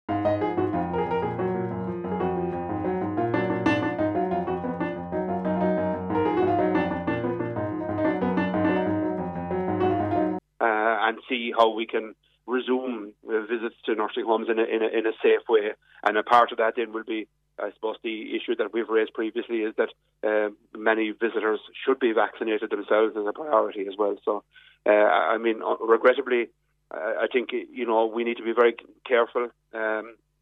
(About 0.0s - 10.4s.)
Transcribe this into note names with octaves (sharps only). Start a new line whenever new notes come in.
G#2 F5
G#2 D#5
F3 G#4
G#2 F#4
F2 F4
F3 A#4
G#4
F2 A#4
A#2 G#4
F#3 F#4
A#2
F#2
F3
F#2
G#4
F2 F#4
F3
F2
G#2
F#3
G#2
A#2 F4
F#3 D4
A#2 D4
G#2 D4
F3 D4
G#2 D#4
F#3 F4
F2 F4
F2 F#4
F2 B3
F3 D4
F2
F#3 D#4
F#2 F4
F#2 D#4
F4
F#3 D#4
F#2
F#2
G#2 A#4
F3 G#4
F#4
G#2
F4
F#3 D#4
F2 D4
F2 D4
A#2 D4
F3 B3
A#2 D4
G#2 D#4
F3
D#4
G#2
D#4
F#3 D4
F#2 B3
F#2 D4
G#2 D#4
F#3 D4
D#4
G#2
F#3
F2
F2
F#3
G#2
G#2 F#4
F4
G#2 D#4
F4
F#3 D#4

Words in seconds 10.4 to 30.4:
uh, and see how we can resume uh, visits to nursing homes in a, in, a, in a safe way. And a part of that then will be I suppose the issue that we've raised previously is that uh, many visitors should be vaccinated themselves as a priority as well. So uh, I mean, uh, regrettably, I think you know we need to be very careful um,